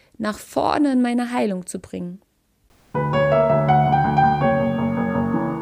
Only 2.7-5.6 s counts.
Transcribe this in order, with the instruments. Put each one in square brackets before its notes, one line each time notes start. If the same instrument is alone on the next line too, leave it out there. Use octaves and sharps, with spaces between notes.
[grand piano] D2 B4
D2 C#5
A#3 E5
D2 E5
D2 F#5
D2
G5
D2
G5
D2
F#1 C#5
F#1
F#1
F#1
F#1
E3